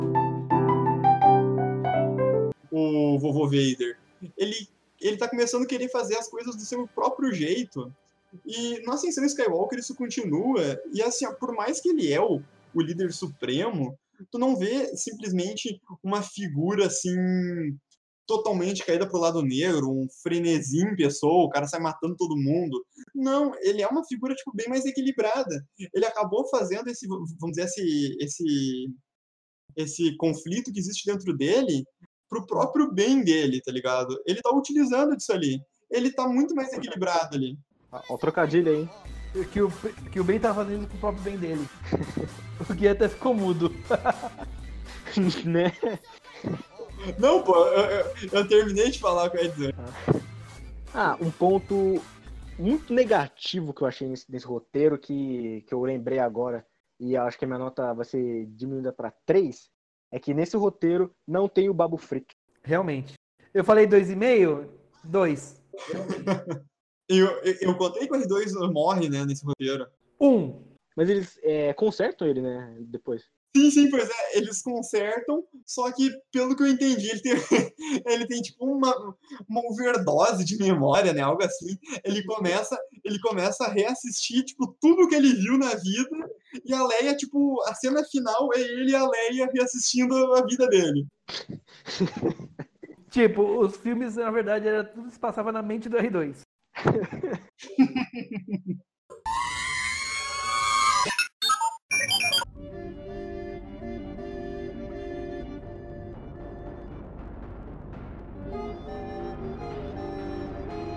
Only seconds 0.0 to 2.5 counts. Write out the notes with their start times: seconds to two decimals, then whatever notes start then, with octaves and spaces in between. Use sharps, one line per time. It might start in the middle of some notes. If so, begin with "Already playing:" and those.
Already playing: C3 E3 B3 E4 G4
0.15 A5
0.50 C3 E3 B3 E4 G4 A5
0.69 B5
0.86 A5
1.04 G5
1.21 C3 G3 D4 G4 G5
1.58 F#5
1.85 F#5
1.93 C3 G3 D4 G4 E5
2.18 C5
2.33 A4